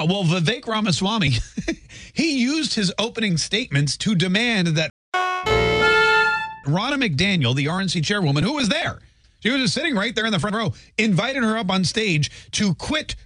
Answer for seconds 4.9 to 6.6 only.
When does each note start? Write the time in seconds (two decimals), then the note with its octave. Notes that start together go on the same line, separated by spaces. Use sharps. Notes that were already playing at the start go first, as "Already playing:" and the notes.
5.14 F#4
5.46 A#1 D#2 A#2 A4
5.81 A5 F6